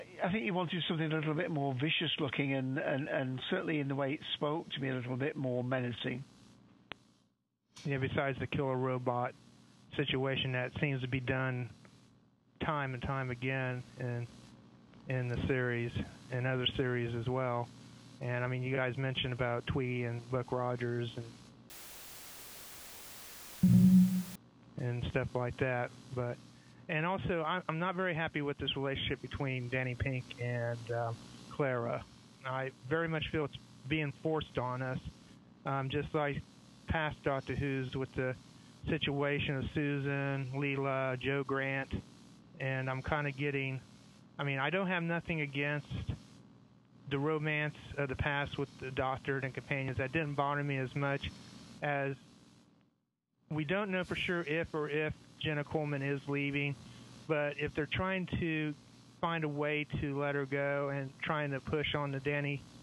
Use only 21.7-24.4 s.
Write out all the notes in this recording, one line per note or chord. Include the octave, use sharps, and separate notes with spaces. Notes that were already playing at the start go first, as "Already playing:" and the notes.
F#3
B2
F#3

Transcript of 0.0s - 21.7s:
I think you wanted something a little bit more vicious looking, and, and, and certainly in the way it spoke to me, a little bit more menacing. Yeah, besides the killer robot situation that seems to be done time and time again in in the series and other series as well. And I mean, you guys mentioned about Twiki and Buck Rogers and